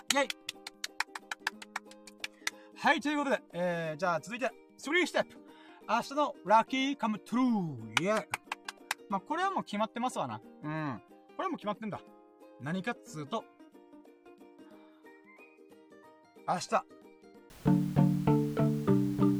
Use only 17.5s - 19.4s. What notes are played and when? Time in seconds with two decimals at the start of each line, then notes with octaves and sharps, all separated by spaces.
17.65 D3 F#3 A#3 D4
17.96 D3 F#3 A#3 D4
18.27 D3 A3 D4 A4
18.57 D3 A3 D4 A4
18.87 C3 G3 D4 G4
19.19 C3 G3 D4 G4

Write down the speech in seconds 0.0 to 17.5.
イェイ はい、ということで、えー、じゃあ続いて、3ステップ。明日のラッキーカムトゥルーイェイまあこれはもう決まってますわな。うん。これはもう決まってんだ。何かっつうと、明日、